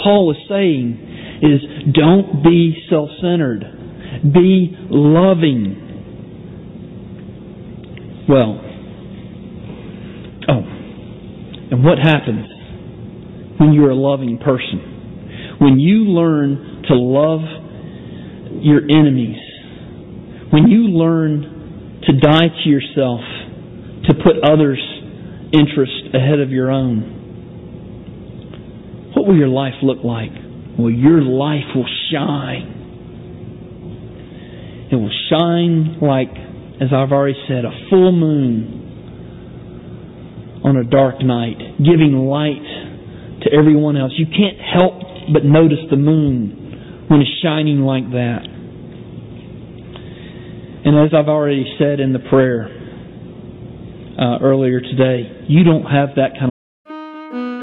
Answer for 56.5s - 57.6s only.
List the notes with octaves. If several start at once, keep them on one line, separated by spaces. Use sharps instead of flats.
D#4
B3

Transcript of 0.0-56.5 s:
Paul is saying is don't be self centered, be loving. Well, oh, and what happens when you're a loving person? When you learn to love your enemies, when you learn to die to yourself, to put others' interest ahead of your own, what will your life look like? Well, your life will shine. It will shine like, as I've already said, a full moon on a dark night, giving light to everyone else. You can't help but notice the moon when it's shining like that. And as I've already said in the prayer uh, earlier today, you don't have that kind